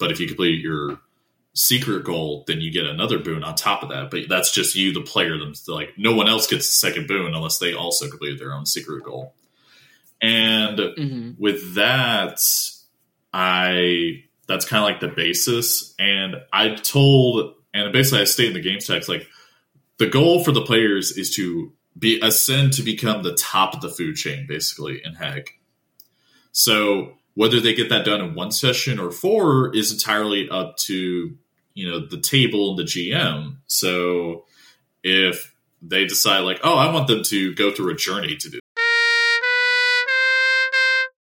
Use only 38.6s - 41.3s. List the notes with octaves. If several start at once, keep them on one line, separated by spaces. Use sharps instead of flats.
A#4
B4
C5
C5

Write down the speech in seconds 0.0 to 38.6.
But if you complete your secret goal, then you get another boon on top of that. But that's just you, the player. Them like no one else gets the second boon unless they also complete their own secret goal. And mm-hmm. with that, I that's kind of like the basis. And I told, and basically I state in the game text like the goal for the players is to be ascend to become the top of the food chain, basically in Heck so whether they get that done in one session or four is entirely up to you know the table and the GM. So if they decide like, oh, I want them to go through a journey to do